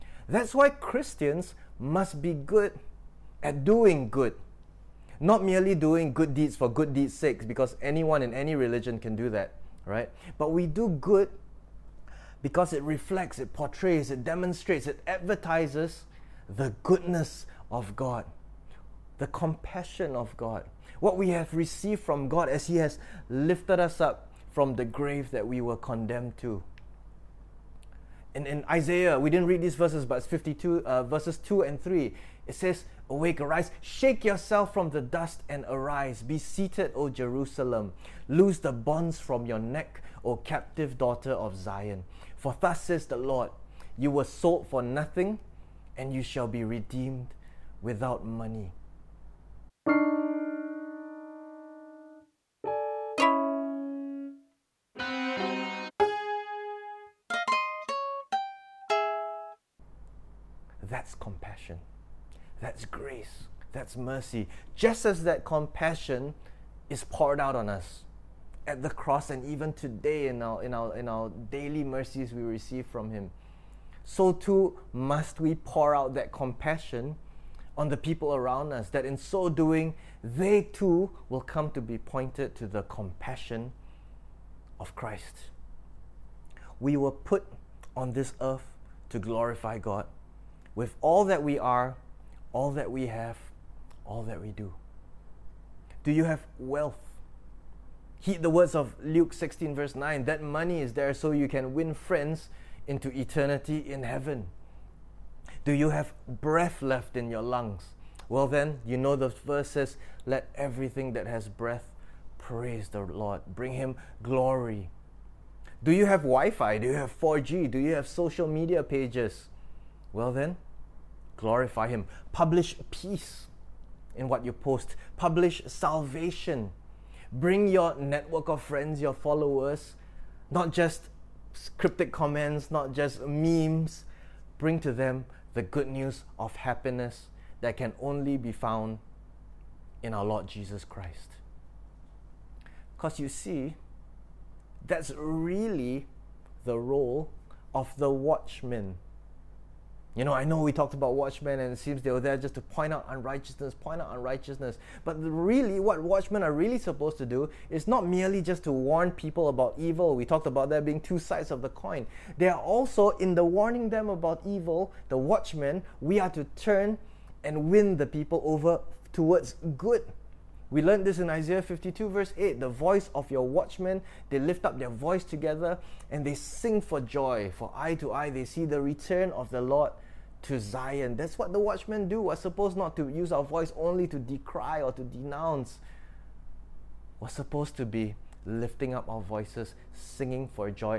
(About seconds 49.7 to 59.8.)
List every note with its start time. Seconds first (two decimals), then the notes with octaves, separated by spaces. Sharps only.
49.86 D4 D#4 C#6 F6 C7
52.64 A4 D5 G#5
53.18 C#4 E4 C#5 D#5
55.00 B3 C4 F#6
55.37 G3 D#4 F#4
56.00 G#4
57.30 D#5 F5
57.48 D#5 C6
57.89 C#5
58.32 G5
58.90 G#4 E5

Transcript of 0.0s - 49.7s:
That's why Christians must be good at doing good. Not merely doing good deeds for good deeds' sake, because anyone in any religion can do that, right? But we do good because it reflects, it portrays, it demonstrates, it advertises the goodness of God, the compassion of God, what we have received from God as He has lifted us up from the grave that we were condemned to in, in Isaiah, we didn't read these verses, but it's 52, uh, verses 2 and 3. It says, Awake, arise, shake yourself from the dust and arise. Be seated, O Jerusalem. Loose the bonds from your neck, O captive daughter of Zion. For thus says the Lord, You were sold for nothing, and you shall be redeemed without money.